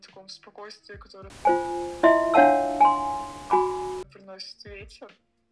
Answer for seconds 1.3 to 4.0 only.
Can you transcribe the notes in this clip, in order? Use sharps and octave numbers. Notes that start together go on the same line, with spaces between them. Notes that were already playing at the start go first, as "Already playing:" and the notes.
F4 C5 G#5
E4 F4 D#5 E5 C6
D4 C#5 F5 F#5 A5 E6
G#5 C6
F#4 G#5 B5 D6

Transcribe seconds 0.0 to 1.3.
таком спокойствии, которое